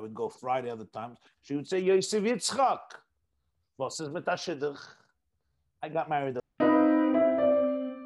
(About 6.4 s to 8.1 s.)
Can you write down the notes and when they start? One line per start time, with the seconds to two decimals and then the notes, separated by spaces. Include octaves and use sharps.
6.60 C4 D#4 F4 B4
7.14 E4
7.38 D5